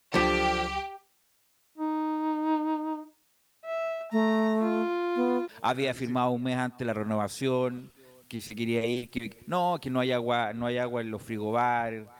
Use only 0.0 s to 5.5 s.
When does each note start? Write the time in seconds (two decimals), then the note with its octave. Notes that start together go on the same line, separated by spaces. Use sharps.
0.14 C#2 D3 F3 F#3 G4 D6 B6
1.78 D#4
3.65 E5
4.12 A3 A#5
4.62 F4
5.16 B3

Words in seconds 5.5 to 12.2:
Había firmado un mes antes la renovación, que se quería ir, que no, que no hay agua, no hay agua en los frigobar.